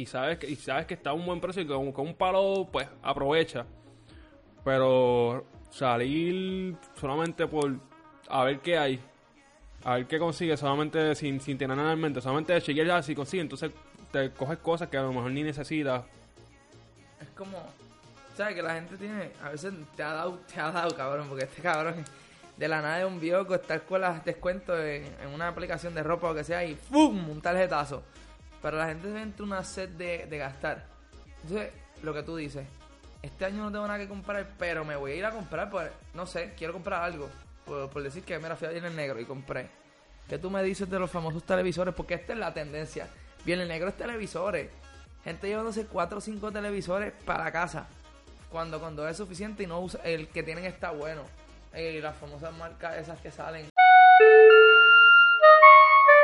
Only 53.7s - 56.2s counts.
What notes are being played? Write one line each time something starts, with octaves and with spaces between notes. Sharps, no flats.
F#5
A4
F6
D#5
C#6
D5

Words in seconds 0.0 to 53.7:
sabes que, y sabes que está a un buen precio y con, con un palo, pues aprovecha. Pero salir solamente por a ver qué hay, a ver qué consigues, solamente sin, sin tener nada en mente, solamente chequear ya si consigues, entonces te coges cosas que a lo mejor ni necesitas. Es como, ¿sabes? Que la gente tiene, a veces te ha dado, te ha dado, cabrón, porque este cabrón de la nada de un viejo está con las descuentos en, en una aplicación de ropa o que sea y ¡fum! un tarjetazo. Pero la gente se entre una sed de, de gastar. Entonces, lo que tú dices, este año no tengo nada que comprar, pero me voy a ir a comprar, pues, no sé, quiero comprar algo. Por, por decir que, mira, fui a Viernes Negro y compré. ¿Qué tú me dices de los famosos televisores? Porque esta es la tendencia. Viernes Negro es televisores. Gente llevándose 4 o 5 televisores para casa. Cuando con dos es suficiente y no usa, el que tienen está bueno. Y las famosas marcas esas que salen.